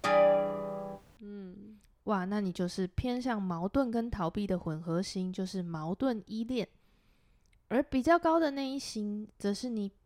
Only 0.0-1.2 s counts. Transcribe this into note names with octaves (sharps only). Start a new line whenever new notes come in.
E3 G3 D4 G#4 D5